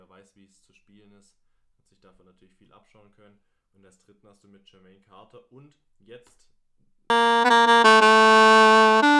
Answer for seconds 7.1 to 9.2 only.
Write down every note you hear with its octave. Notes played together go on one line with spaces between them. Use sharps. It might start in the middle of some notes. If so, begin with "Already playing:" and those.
Already playing: A#3
B3
A#3
A#3
A3
A3
D4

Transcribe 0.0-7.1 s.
Er weiß, wie es zu spielen ist, hat sich davon natürlich viel abschauen können. Und als dritten hast du mit Jermaine Carter und jetzt,